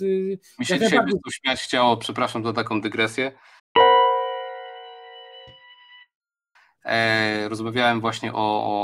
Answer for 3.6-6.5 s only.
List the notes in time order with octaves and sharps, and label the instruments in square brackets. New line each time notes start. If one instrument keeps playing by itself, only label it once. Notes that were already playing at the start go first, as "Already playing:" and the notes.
[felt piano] A#4 C5 F#5 [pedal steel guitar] B5